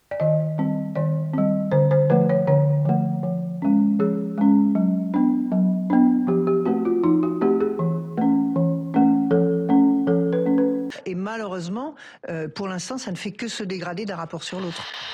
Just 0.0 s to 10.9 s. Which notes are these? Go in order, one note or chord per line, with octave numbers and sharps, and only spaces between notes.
D5
D#3 D#5
G3 C4
D#3 D5
G3 C4
D3 C5
C5
F3 A3 B4
C#5
D3 C#5
F3 A3
F3
G#3 C#4
F3 G#4
G#3 C#4
F#3
B3 D4
F#3
B3 D4
F3 G4
G4
A3 C4 F#4
F4
F3 D#4
F#4
A3 C4 G4
G#4
E3
A3 C#4
E3
A3 C#4
F3 A4
A3 C#4
F3 A4
B4
A3 C#4
B4